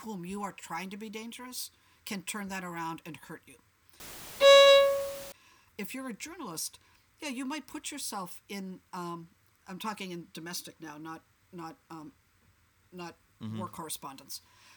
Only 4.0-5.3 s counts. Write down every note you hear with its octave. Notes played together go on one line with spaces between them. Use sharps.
C#5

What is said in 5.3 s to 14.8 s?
If you're a journalist, yeah, you might put yourself in. Um, I'm talking in domestic now, not not um, not war correspondence.